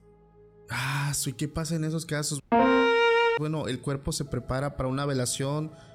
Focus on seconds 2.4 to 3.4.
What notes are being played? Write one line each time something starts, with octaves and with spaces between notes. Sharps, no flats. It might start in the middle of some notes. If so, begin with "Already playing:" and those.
A#3
C4 A#4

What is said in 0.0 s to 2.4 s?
Ah, ¿y qué pasa en esos casos?